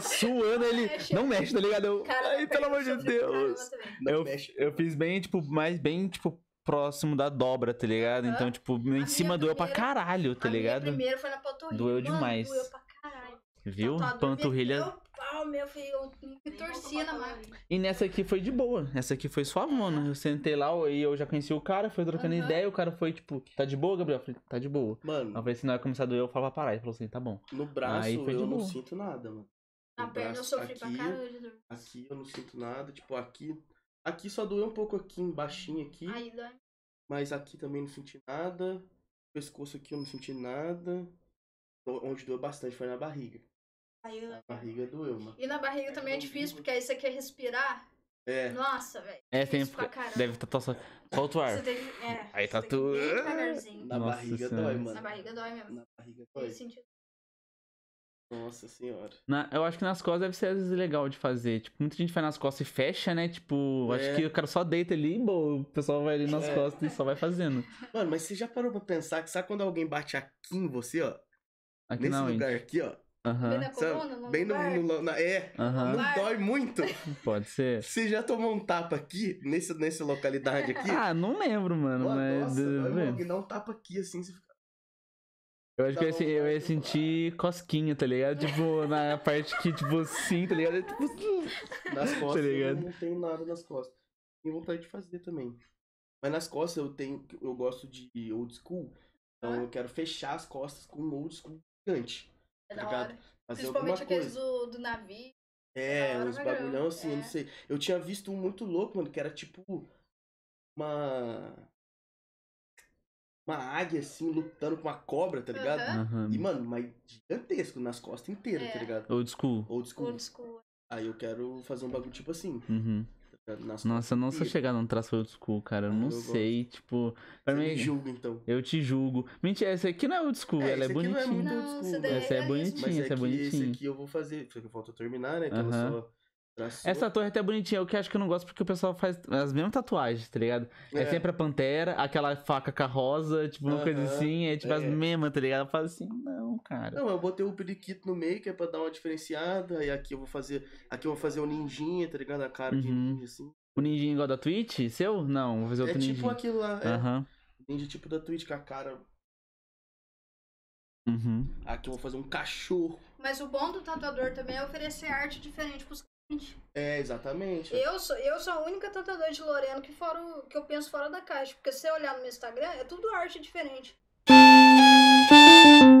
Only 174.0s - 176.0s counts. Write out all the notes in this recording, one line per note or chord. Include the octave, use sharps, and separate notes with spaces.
C4 A5
G#5
D4 A5
E4
D4
C4